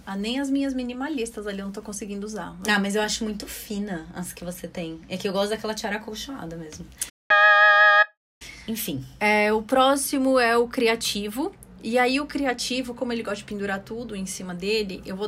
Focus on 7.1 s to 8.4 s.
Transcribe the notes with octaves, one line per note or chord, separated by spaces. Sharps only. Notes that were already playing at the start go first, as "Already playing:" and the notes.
D#5 G#5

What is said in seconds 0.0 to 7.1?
ah, nem as minhas minimalistas ali eu não tô conseguindo usar. Ah, mas eu acho muito fina as que você tem. É que eu gosto daquela tiara acolchoada mesmo.